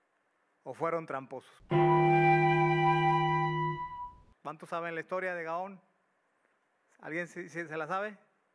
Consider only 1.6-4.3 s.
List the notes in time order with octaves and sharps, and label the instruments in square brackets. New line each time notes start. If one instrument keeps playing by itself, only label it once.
[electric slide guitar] D#3 F4 [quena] G5 [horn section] B5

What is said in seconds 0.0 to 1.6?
O fueron tramposos.